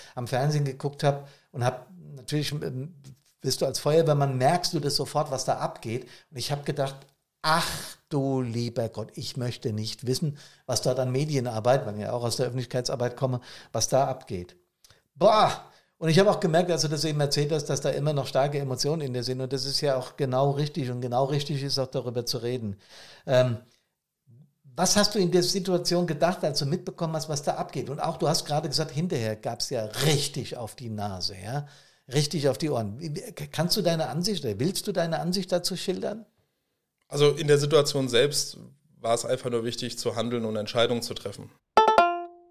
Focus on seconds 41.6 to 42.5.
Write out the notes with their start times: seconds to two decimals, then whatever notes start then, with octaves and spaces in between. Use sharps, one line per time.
41.77 A4
41.88 A4
41.98 F4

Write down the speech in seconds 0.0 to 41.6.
am Fernsehen geguckt habe und habe natürlich, ähm, bist du als Feuerwehrmann, merkst du das sofort, was da abgeht. Und ich habe gedacht, ach du lieber Gott, ich möchte nicht wissen, was dort an Medienarbeit, weil ich ja auch aus der Öffentlichkeitsarbeit komme, was da abgeht. Boah! Und ich habe auch gemerkt, als du das eben erzählt hast, dass da immer noch starke Emotionen in dir sind. Und das ist ja auch genau richtig. Und genau richtig ist auch darüber zu reden. Ähm, was hast du in der Situation gedacht, als du mitbekommen hast, was da abgeht? Und auch, du hast gerade gesagt, hinterher gab es ja richtig auf die Nase, ja? Richtig auf die Ohren. Kannst du deine Ansicht willst du deine Ansicht dazu schildern? Also in der Situation selbst war es einfach nur wichtig zu handeln und Entscheidungen zu treffen.